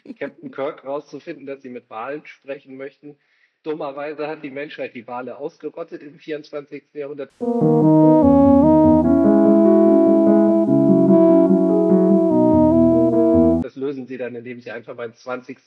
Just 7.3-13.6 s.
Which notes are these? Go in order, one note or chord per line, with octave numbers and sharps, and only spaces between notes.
A#3 B3
D#3
D#3 D#4
B3
E2 C#4
E2
D#3 D#4
E2
C#4 E4
G#3
G#3
F#4
C#4
G#3
G#3
G#3
C#3 E4
F#3
F#3 E4
C#4
F#3 E4
G#4
F#3
F#3
B2 D#4
E2
B2 E4
A#3
A#3 E4
E2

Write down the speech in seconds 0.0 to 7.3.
Captain Kirk rauszufinden, dass sie mit Walen sprechen möchten. Dummerweise hat die Menschheit die Wale ausgerottet im 24. Jahrhundert.